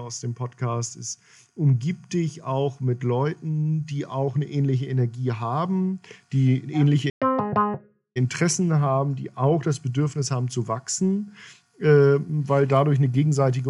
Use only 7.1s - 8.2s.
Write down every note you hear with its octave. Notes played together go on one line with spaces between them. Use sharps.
C4
G#3
G#3